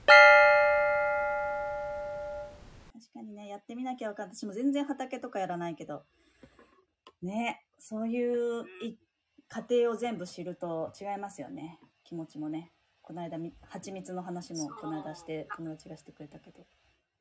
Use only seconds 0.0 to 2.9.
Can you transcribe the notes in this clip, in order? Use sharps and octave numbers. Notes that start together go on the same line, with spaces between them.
D5 G#5 F6 B6 C7